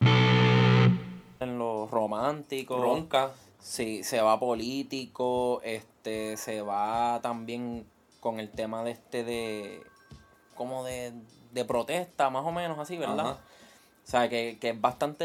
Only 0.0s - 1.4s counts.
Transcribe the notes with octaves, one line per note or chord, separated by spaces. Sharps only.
B1 A4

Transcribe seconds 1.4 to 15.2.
en lo romántico. ronca. Sí, se va político, este, se va también con el tema de este de como de, de protesta, más o menos así, ¿verdad? Ajá. O sea, que, que es bastante